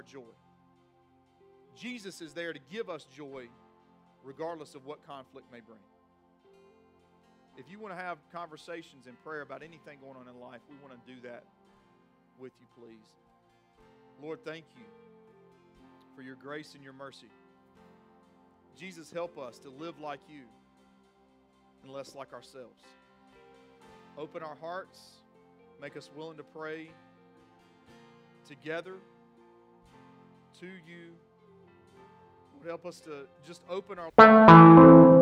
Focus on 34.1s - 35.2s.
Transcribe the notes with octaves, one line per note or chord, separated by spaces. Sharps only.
A3 E5
E3
C4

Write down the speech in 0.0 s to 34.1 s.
joy. Jesus is there to give us joy regardless of what conflict may bring. If you want to have conversations and prayer about anything going on in life, we want to do that with you, please. Lord, thank you for your grace and your mercy. Jesus, help us to live like you and less like ourselves. Open our hearts, make us willing to pray together to you. Would help us to just open our